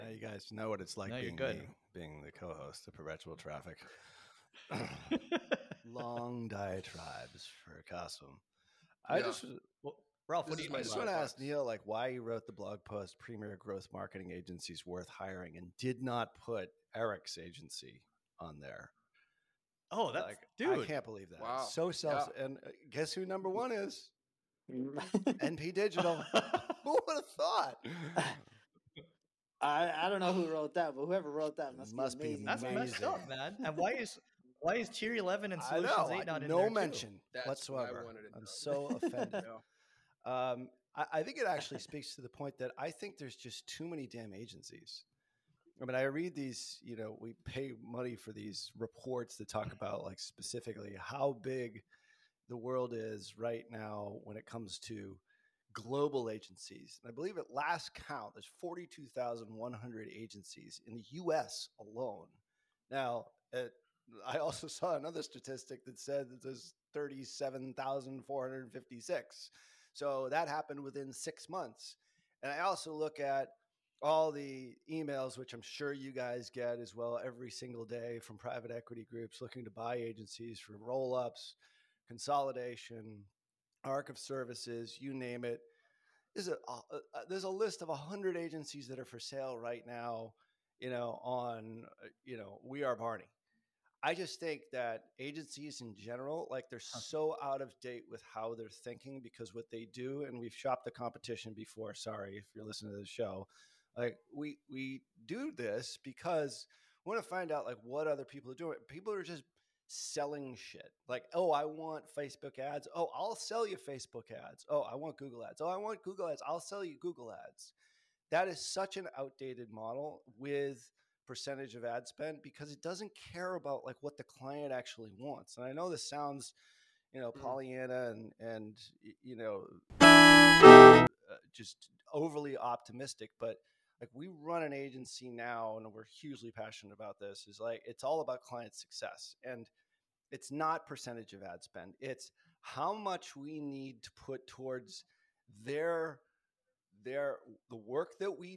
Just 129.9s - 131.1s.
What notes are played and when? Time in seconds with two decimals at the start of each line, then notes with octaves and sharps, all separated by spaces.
130.01 E3 D4 E5 G#5 B5
130.62 B2 D#4 G4 A4 E5 E6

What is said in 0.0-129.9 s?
Now you guys know what it's like no, being the, being the co-host of Perpetual Traffic. long diatribes for Kasim. I yeah. just well, Ralph, what do you? I just want to ask Neil, like, why you wrote the blog post "Premier Growth Marketing Agencies Worth Hiring" and did not put Eric's agency on there. Oh, that's Like, dude. I can't believe that. Wow. So self. And uh, guess who number one is? NP Digital. who would have thought? I, I don't know who wrote that, but whoever wrote that must, Must be be amazing. That's messed up, man. And why is why is Tier 11 and Solutions know. 8 not in no there too? mention That's what I whatsoever. wanted to I'm know. so offended. Um, I, I think it actually speaks to the point that I think there's just too many damn agencies. I mean, I read these, you know, we pay money for these reports that talk about like specifically how big the world is right now when it comes to global agencies. And I believe at last count, there's 42,100 agencies in the US alone. Now, uh, I also saw another statistic that said that there's 37,456. So that happened within six months. And I also look at all the emails, which I'm sure you guys get as well every single day from private equity groups looking to buy agencies for roll ups, consolidation, arc of services, you name it. There's a, a- there's a list of 100 agencies that are for sale right now, you know, on, uh, you know, We Are Barney. I just think that agencies in general, like they're so out of date with how they're thinking because what they do, and we've shopped the competition before. Sorry if you're listening to the show. Like we we do this because we want to find out like what other people are doing. People are just selling shit. Like, oh, I want Facebook ads. Oh, I'll sell you Facebook ads. Oh, I want Google ads. Oh, I want Google ads. I'll sell you Google ads. That is such an outdated model with percentage of ad spend because it doesn't care about like what the client actually wants. And I know this sounds, you know, Mm. Pollyanna and and you know,